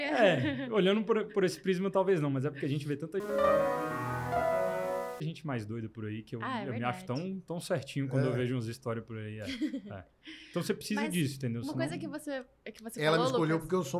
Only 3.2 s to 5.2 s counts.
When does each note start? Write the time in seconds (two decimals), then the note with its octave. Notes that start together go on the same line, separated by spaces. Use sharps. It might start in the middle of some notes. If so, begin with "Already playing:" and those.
Already playing: G#3
3.29 C#4
3.38 D5
3.44 D#3 D#5
3.60 B3
3.75 D#3
3.91 B2
4.05 E2
4.21 B3
4.32 F5
4.36 B3 E5
4.52 F#3
4.67 F#3
4.83 B3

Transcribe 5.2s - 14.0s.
gente mais doida por aí que eu, Ah, é eu me acho tão, tão certinho quando É. eu vejo umas histórias por aí. é, é. Então você precisa Mas disso, entendeu? Uma Senão- coisa que você, que você ela me falou, escolheu Lucas, porque eu sou